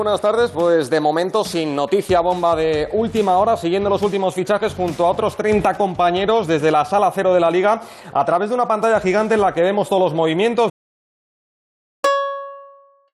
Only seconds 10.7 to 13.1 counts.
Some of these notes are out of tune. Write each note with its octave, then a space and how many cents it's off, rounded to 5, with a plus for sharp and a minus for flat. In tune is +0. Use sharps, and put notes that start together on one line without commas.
C#5 +5